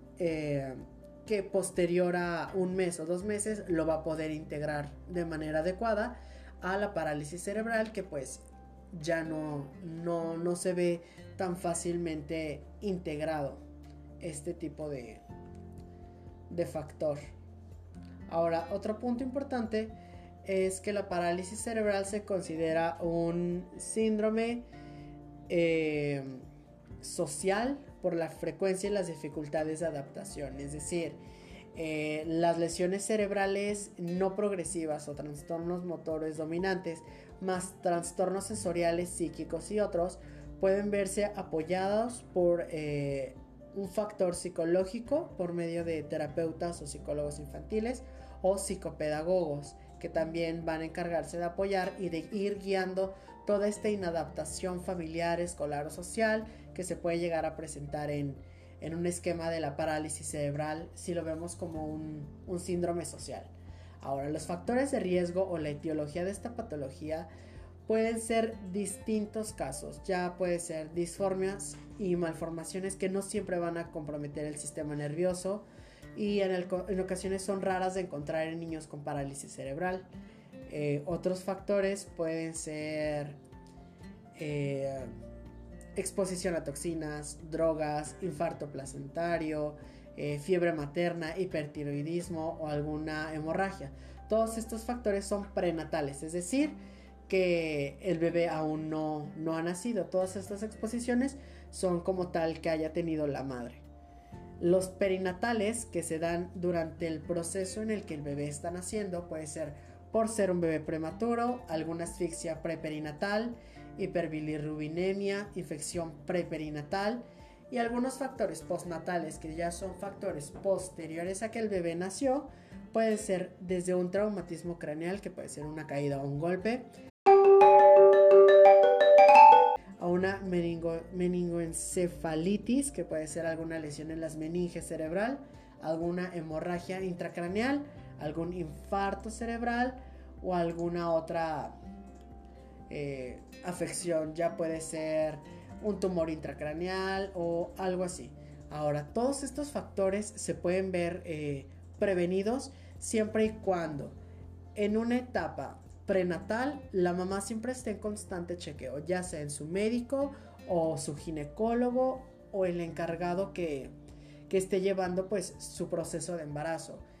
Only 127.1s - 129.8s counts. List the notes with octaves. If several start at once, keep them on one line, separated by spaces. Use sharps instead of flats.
G4 G5
G4
D5 G#5
D5
G4
D5
G4
D5
G5
B4
D5
G5
G#5
G5 A5
B4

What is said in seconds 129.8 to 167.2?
a una meningoencefalitis, que puede ser alguna lesión en las meninges cerebral, alguna hemorragia intracraneal, algún infarto cerebral o alguna otra eh, afección, ya puede ser un tumor intracraneal o algo así. Ahora, todos estos factores se pueden ver eh, prevenidos siempre y cuando en una etapa prenatal la mamá siempre esté en constante chequeo, ya sea en su médico o su ginecólogo o el encargado que, que esté llevando pues su proceso de embarazo.